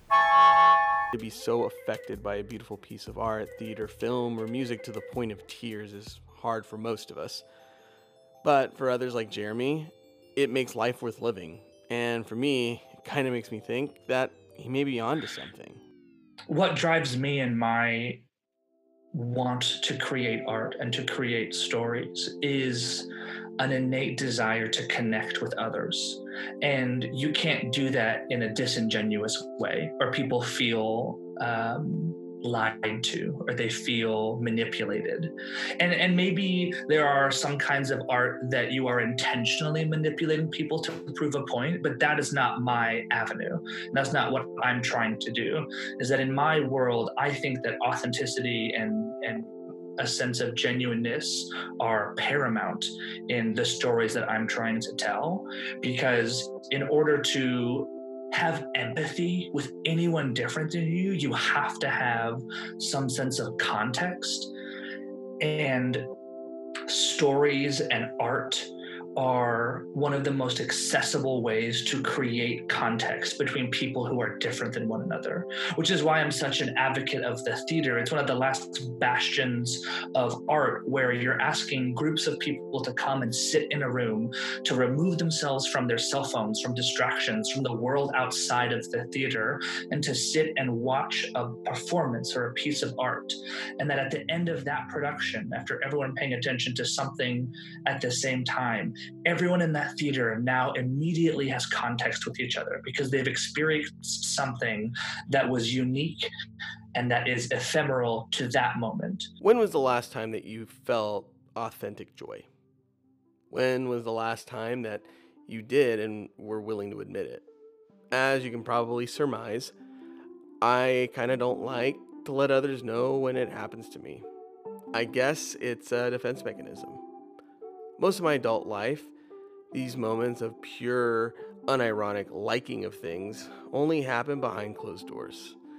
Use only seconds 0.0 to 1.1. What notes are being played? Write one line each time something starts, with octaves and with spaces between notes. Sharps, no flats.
E5 G#5 A5 C#6